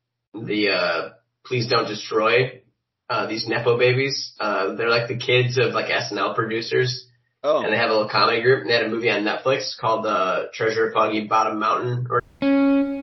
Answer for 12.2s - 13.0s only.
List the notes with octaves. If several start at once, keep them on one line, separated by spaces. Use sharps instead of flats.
C#4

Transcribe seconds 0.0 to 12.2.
the uh, Please Don't Destroy. Uh, these nepo babies, uh, they're like the kids of like SNL producers, oh, and they have a little comedy group. And they had a movie on Netflix called uh, Treasure of Foggy Bottom Mountain or